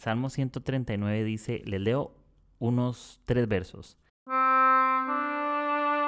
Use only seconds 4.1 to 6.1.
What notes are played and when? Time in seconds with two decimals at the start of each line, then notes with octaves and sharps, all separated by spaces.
4.29 C4
5.09 D4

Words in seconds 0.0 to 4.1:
Salmo 139 dice, le leo unos tres versos